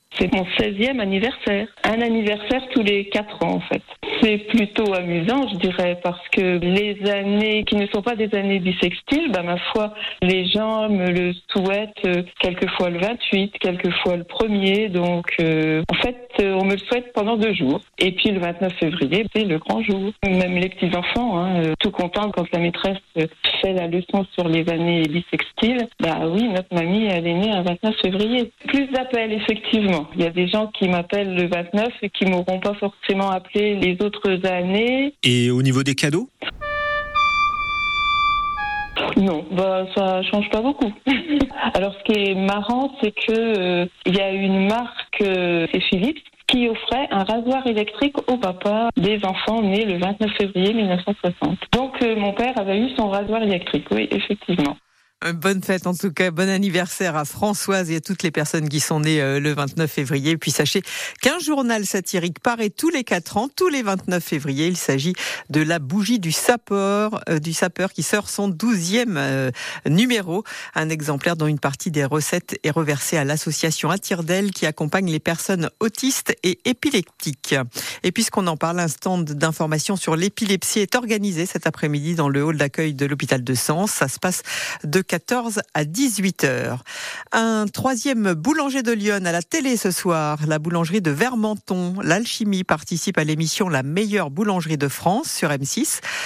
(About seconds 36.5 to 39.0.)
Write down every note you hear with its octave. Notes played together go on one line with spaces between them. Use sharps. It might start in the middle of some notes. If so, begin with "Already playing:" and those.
D5
D6
D6
G#5